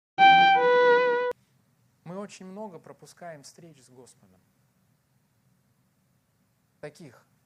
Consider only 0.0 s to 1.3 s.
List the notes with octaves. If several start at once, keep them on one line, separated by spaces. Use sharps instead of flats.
G5
B4